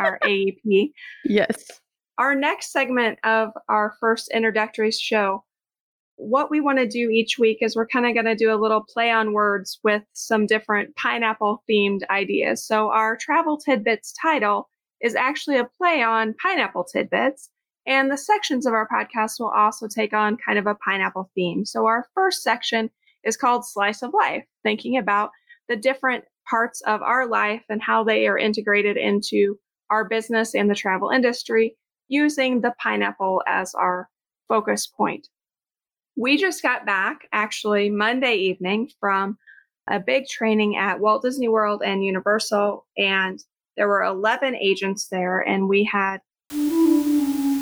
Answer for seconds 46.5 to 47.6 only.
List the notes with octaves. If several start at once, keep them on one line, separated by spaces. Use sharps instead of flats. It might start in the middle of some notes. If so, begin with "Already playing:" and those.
D4
E4
D4
D4
C#4
D4
C#4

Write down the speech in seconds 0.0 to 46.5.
our AEP. Yes. Our next segment of our first introductory show, what we want to do each week is we're kind of going to do a little play on words with some different pineapple themed ideas. So our travel tidbits title is actually a play on pineapple tidbits. And the sections of our podcast will also take on kind of a pineapple theme. So our first section is called Slice of Life, thinking about the different parts of our life and how they are integrated into our business and the travel industry using the pineapple as our focus point. We just got back actually Monday evening from a big training at Walt Disney World and Universal, and there were 11 agents there, and we had